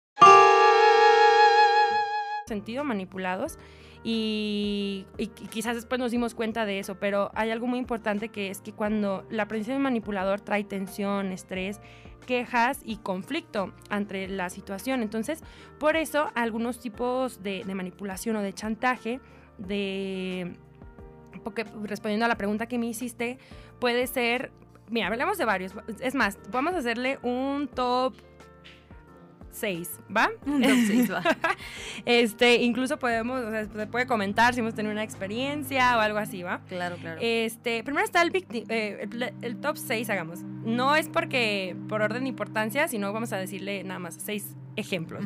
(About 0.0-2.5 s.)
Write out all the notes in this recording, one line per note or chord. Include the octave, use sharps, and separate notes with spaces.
F4 G4 A4 A#4 G#5 D6